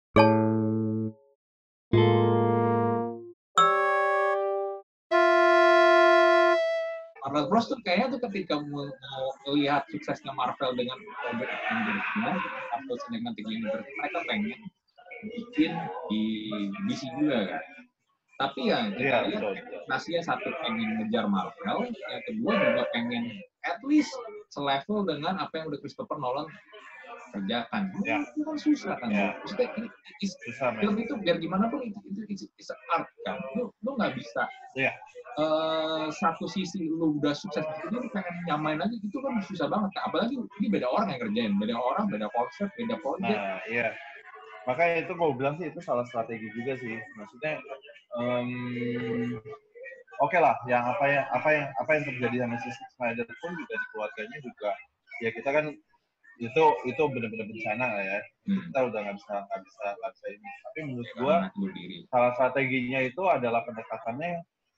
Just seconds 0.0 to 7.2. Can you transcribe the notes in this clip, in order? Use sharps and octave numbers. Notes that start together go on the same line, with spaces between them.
A2 G#4 C#5 A5
A2 G#3 A#3 F4 A4
G4 C#5 D5 E6
F4 E5